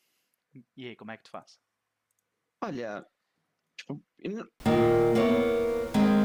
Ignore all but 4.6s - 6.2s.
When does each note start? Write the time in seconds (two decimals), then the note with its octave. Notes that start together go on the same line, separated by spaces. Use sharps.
4.66 A#2 D#3 A#3
5.15 A#3 B3 E4 C#5
5.94 D#2 D#3 G#3 C4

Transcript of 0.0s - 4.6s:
E aí, como é que tu faz? Olha, tipo, in-